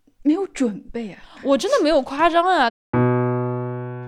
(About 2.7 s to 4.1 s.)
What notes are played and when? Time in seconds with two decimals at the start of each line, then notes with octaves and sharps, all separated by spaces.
2.93 B2